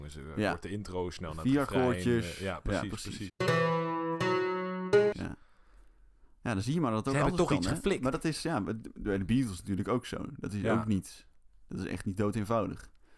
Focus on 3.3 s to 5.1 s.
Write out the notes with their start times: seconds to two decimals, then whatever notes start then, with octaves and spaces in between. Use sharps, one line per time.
3.40 F#3
3.48 E3
4.21 F#3
4.93 G#3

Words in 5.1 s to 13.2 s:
Ja. ja, dan zie je maar dat het ook Ze toch kan, iets hè? geflikt. Maar dat is, ja, bij de Beatles natuurlijk ook zo. Dat is Ja. ook niet... Dat is echt niet dood eenvoudig.